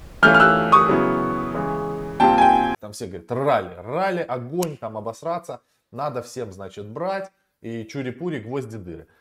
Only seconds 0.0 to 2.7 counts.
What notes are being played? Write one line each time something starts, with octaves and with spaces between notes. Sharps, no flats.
E3 A3 C#4 F4 F6 G6
F6
E6 F#6
C#6 D#6
C#3 F#3 B3 E4
C#3 E3 G#3
A#2 G3 C4 F4 G5 A5
G#5
G5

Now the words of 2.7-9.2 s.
Там все говорят, ралли, ралли, огонь, там обосраться. Надо всем, значит, брать. И чури-пури, гвозди, дыры.